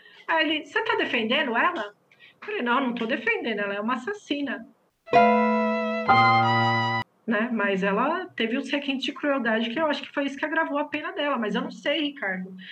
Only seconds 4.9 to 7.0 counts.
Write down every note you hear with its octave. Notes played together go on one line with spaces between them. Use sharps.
A3 B4 E5 F5
A#2 G5 C6 D#6 F6
B5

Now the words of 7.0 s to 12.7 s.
né? Mas ela teve um requinte de crueldade que eu acho que foi isso que agravou a pena dela. Mas eu não sei, Ricardo.